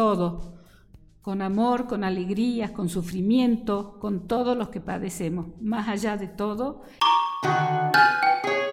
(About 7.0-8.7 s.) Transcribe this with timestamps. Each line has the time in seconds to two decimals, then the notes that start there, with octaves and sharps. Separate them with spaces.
7.01 A#5 C#6 D6
7.43 D3 D#3 F#4
7.94 B4 G#5 F6 G6 A6
8.23 G5
8.44 G#4 C#5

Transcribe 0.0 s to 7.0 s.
todo, con amor, con alegrías, con sufrimiento, con todos los que padecemos. Más allá de todo